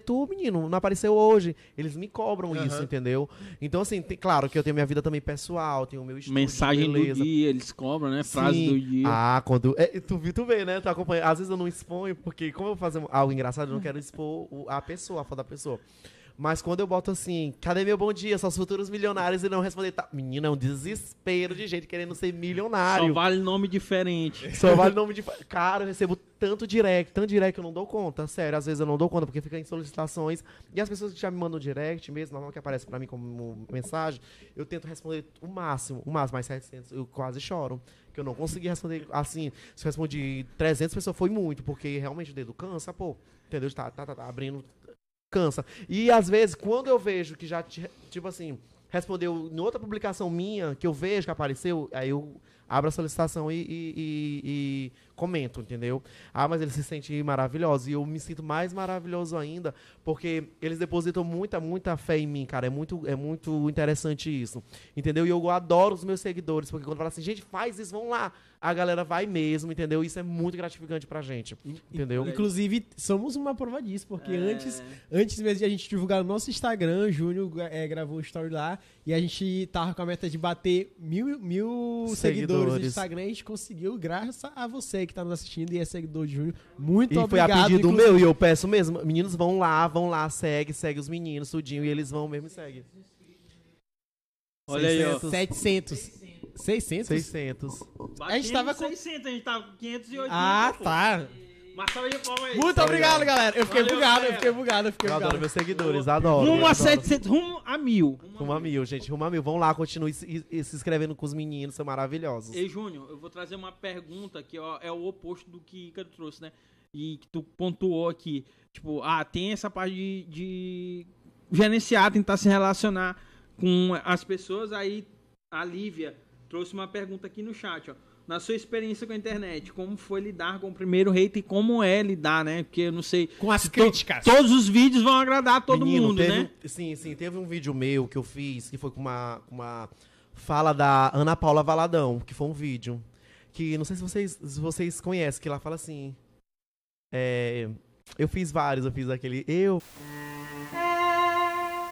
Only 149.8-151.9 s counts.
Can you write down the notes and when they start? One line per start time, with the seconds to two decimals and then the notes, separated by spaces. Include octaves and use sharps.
149.99 D3
150.76 F4